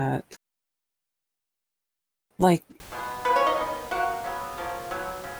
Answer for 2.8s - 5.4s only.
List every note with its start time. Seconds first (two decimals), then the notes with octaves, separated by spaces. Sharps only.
2.92 B2 G#3 B3
3.25 B2 A#3 B3 B4
3.36 C#4 C#5
3.46 D#4 D#5
3.58 D#3 G#3 B3
3.91 B2 A#3 F#4 F#5
4.24 C#3 F#3 B3
4.58 C#3 F3 A#3
4.91 B2 F#3
5.24 C#3